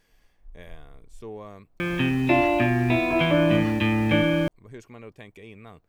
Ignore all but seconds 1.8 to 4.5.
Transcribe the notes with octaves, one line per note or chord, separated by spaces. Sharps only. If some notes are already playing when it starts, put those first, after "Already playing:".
Already playing: F3
C3
D4 F4
B2
B3 E4
E4
E3
D4
A2
A2
E3 D4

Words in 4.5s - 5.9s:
hur ska man då tänka innan?